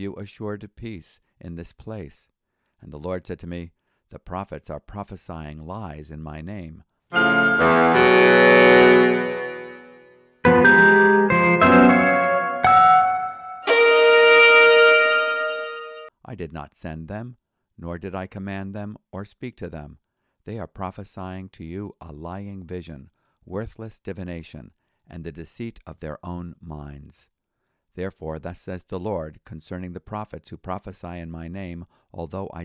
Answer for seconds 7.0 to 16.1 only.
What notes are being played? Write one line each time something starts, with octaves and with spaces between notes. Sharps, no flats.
A2 C#3 F3 F5
E2
E2 B2 F#3
F3 B3 B4
G#3 G4 A#5 G6
F3 C5
F#3 B3 C#4 C5 E5
C#5 F5 C#6
F#5 E6
A#4 D#5 F6